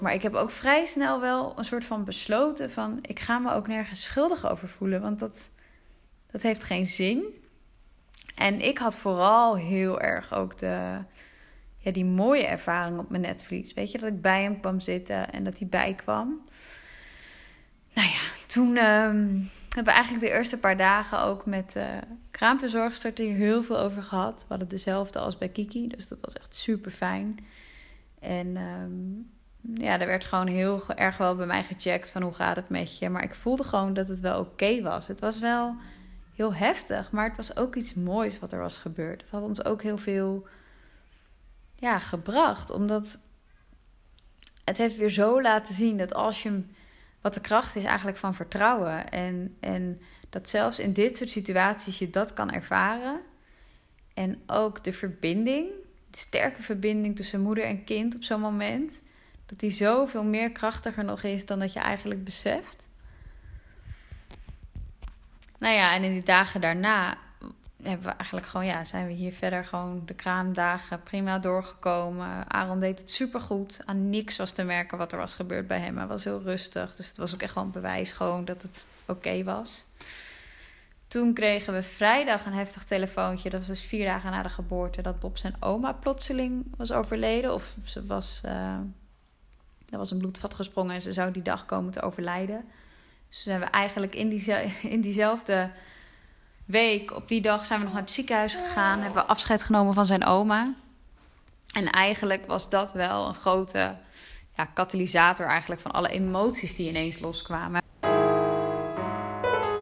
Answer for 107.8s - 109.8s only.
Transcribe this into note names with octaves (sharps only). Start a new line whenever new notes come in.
G#2 D#3 F#3 E4 G#4
G#2 F#3
B4
A4
G#4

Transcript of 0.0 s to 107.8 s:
Maar ik heb ook vrij snel wel een soort van besloten van... ik ga me ook nergens schuldig over voelen, want dat, dat heeft geen zin. En ik had vooral heel erg ook de, ja, die mooie ervaring op mijn netvlies. Weet je, dat ik bij hem kwam zitten en dat hij bijkwam. Nou ja, toen um, hebben we eigenlijk de eerste paar dagen ook met uh, kraamverzorgster hier heel veel over gehad. We hadden dezelfde als bij Kiki, dus dat was echt super fijn. En um, ja, er werd gewoon heel erg wel bij mij gecheckt van hoe gaat het met je. Maar ik voelde gewoon dat het wel oké was. Het was wel heel heftig, maar het was ook iets moois wat er was gebeurd. Het had ons ook heel veel ja, gebracht. Omdat het heeft weer zo laten zien dat als je wat de kracht is eigenlijk van vertrouwen. En, en dat zelfs in dit soort situaties je dat kan ervaren. En ook de verbinding sterke verbinding tussen moeder en kind op zo'n moment. Dat die zoveel meer krachtiger nog is dan dat je eigenlijk beseft. Nou ja, en in die dagen daarna hebben we eigenlijk gewoon, ja, zijn we hier verder gewoon de kraamdagen prima doorgekomen. Aaron deed het supergoed. Aan niks was te merken wat er was gebeurd bij hem. Hij was heel rustig. Dus het was ook echt wel een bewijs gewoon dat het oké was. Toen kregen we vrijdag een heftig telefoontje. Dat was dus vier dagen na de geboorte. Dat Bob zijn oma plotseling was overleden. Of ze was. Uh, er was een bloedvat gesprongen en ze zou die dag komen te overlijden. Dus zijn we eigenlijk in, die, in diezelfde week, op die dag, zijn we nog naar het ziekenhuis gegaan. Hebben we afscheid genomen van zijn oma. En eigenlijk was dat wel een grote ja, katalysator eigenlijk van alle emoties die ineens loskwamen.